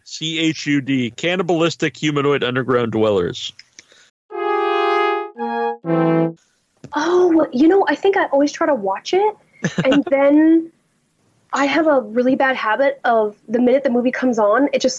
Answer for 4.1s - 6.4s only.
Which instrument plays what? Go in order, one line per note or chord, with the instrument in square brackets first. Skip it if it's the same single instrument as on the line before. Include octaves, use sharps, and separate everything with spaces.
[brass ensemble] F4 G4 G#4
A#3 G#5
[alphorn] E3 [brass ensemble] F#3 A3 C4